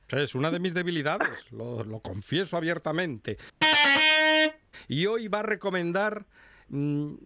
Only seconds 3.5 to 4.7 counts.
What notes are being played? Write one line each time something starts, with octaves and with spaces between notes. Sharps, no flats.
D#4
D4
C#4
D#4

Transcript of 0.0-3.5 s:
Es una de mis debilidades, lo, lo confieso abiertamente.